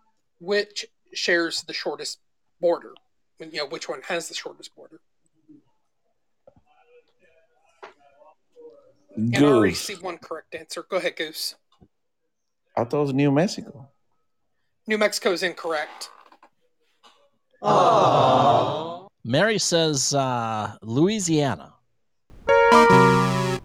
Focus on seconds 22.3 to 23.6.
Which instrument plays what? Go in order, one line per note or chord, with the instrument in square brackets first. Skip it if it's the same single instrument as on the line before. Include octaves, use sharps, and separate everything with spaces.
[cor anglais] A#4 [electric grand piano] C#5
[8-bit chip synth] A#3 D#4 [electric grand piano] B5 D6
[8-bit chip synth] C3 F#3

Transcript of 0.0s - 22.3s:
which shares the shortest border? You know, which one has the shortest border? And I already see one correct answer. Go ahead, Goose. I thought it was New Mexico. New Mexico is incorrect. Mary says uh, Louisiana.